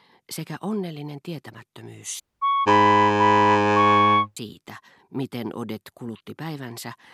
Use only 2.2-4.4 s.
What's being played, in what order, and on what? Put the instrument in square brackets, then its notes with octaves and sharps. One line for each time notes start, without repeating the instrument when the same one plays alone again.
[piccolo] C#6
[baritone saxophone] G#2 [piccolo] B5
[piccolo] B5
C#6